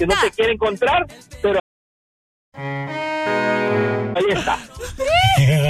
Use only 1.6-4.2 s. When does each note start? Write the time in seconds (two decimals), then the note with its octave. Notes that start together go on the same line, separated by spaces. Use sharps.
2.56 C#3
2.90 D#4
3.26 B2 G#3
3.72 A2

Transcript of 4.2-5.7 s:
ahí está.